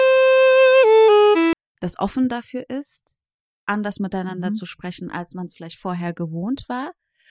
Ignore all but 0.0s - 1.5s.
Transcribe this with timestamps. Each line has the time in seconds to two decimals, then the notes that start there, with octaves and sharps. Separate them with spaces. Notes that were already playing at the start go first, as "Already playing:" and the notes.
Already playing: C5
0.83 A4
1.09 G#4
1.35 E4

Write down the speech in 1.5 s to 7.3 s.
das offen dafür ist, anders miteinander mhm. zu sprechen, als man es vielleicht vorher gewohnt war.